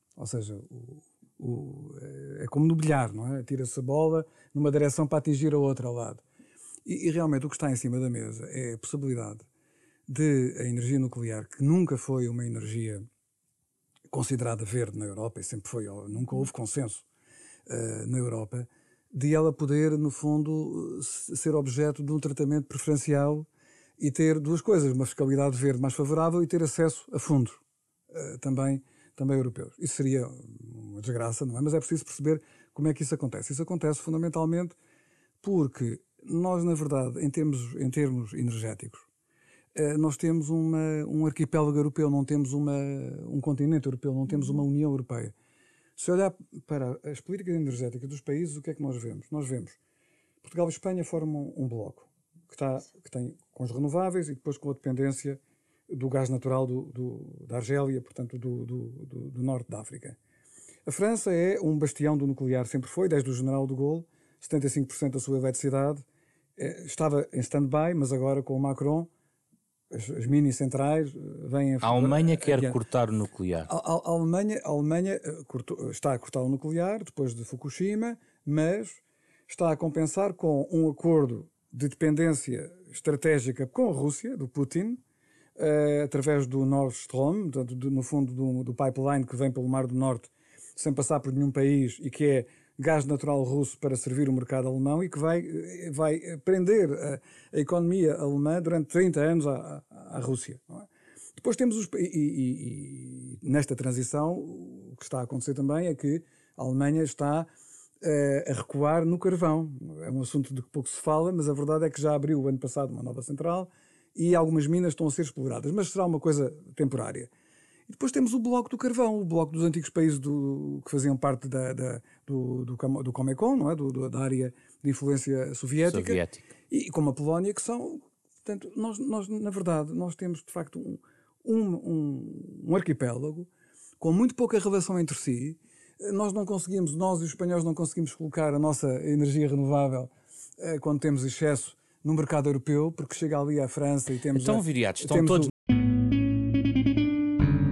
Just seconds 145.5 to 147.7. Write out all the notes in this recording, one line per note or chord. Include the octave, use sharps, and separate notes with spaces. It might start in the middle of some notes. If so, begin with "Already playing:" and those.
A#1 A2 B3
C#4
C#4
C#4
C4
C#4
D4
G1 F2 C#3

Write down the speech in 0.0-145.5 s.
Ou seja, o, o, é como no bilhar, não é? Tira-se a bola numa direção para atingir a outra ao lado. E, e, realmente o que está em cima da mesa é a possibilidade de a energia nuclear, que nunca foi uma energia considerada verde na Europa, e sempre foi, nunca houve consenso uh, na Europa, de ela poder, no fundo, ser objeto de um tratamento preferencial e ter duas coisas, uma fiscalidade verde mais favorável e ter acesso a fundos uh, também também europeus. Isso seria uma desgraça, não é? Mas é preciso perceber como é que isso acontece. Isso acontece fundamentalmente porque nós, na verdade, em termos, em termos energéticos, uh, nós temos uma, um arquipélago europeu, não temos uma, um continente europeu, não temos uma União Europeia. Se olhar para as políticas energéticas dos países, o que é que nós vemos? Nós vemos Portugal e Espanha formam um bloco que, está, que tem com os renováveis e depois com a dependência do gás natural do, do da Argélia, portanto, do, do, do, norte da África. A França é um bastião do nuclear, sempre foi, desde o general de Gaulle, 75% da sua eletricidade é, estava em stand-by, mas agora com o Macron, as, as mini centrais eh, vêm a. A Alemanha quer cortar o nuclear. A, a, a Alemanha, a Alemanha eh, cortou, está a cortar o nuclear depois de Fukushima, mas está a compensar com um acordo de dependência estratégica com a Rússia, do Putin, uh, através do Nord Stream, do, no fundo do, do, pipeline que vem pelo Mar do Norte, sem passar por nenhum país e que é gás natural russo para servir o mercado alemão e que vai, vai prender a, a economia alemã durante 30 anos à, à, Rússia. É? Depois temos os. E, e, e, nesta transição, o que está a acontecer também é que a Alemanha está uh, a recuar no carvão. É um assunto de que pouco se fala, mas a verdade é que já abriu o ano passado uma nova central e algumas minas estão a ser exploradas, mas será uma coisa temporária. E depois temos o bloco do carvão, o bloco dos antigos países do, que faziam parte da, da do, do, do Comecon, não é? Do, da área de influência soviética, soviética. E, como a Polónia, que são. Portanto, nós, nós, na verdade, nós temos de facto um, um, um, um arquipélago com muito pouca relação entre si. Nós não conseguimos, nós e os espanhóis não conseguimos colocar a nossa energia renovável eh, quando temos excesso no mercado europeu, porque chega ali à França e temos. Então, viriados, estão todos o...